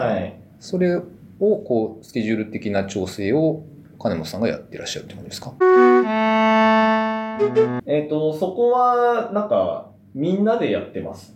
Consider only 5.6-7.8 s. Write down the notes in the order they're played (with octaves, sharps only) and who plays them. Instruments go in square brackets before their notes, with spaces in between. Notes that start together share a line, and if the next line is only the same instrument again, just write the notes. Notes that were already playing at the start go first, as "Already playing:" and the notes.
Already playing: [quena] F#4
[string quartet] B3
A3
[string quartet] B2 [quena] G#4
[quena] A4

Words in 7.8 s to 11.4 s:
えっ、と、そこは、なんか、みんなでやってます。